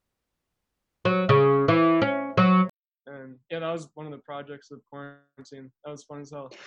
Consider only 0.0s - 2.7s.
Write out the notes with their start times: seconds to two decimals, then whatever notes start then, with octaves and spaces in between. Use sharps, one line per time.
1.05 F#3
1.29 C#3
1.68 E3
2.02 C#4
2.37 F#3